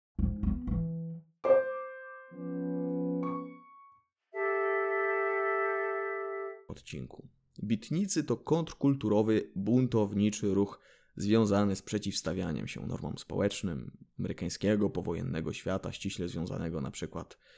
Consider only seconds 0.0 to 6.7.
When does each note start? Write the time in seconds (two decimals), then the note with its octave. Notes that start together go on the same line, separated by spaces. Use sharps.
0.19 G#2
0.43 B3
0.67 E3
1.44 C5 D6
2.31 F3 B3 C#4
3.23 C#6
4.32 G4 A4 E5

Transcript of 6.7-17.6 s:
odcinku. Bitnicy to kontrkulturowy, buntowniczy ruch związany z przeciwstawianiem się normom społecznym amerykańskiego powojennego świata, ściśle związanego na przykład